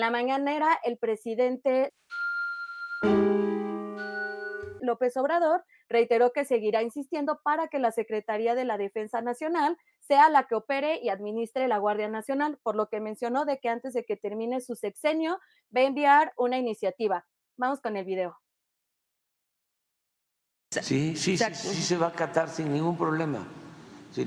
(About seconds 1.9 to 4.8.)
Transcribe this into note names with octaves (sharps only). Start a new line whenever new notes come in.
F6
G#3 E4 G4
F#6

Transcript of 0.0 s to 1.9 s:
la mañanera, el presidente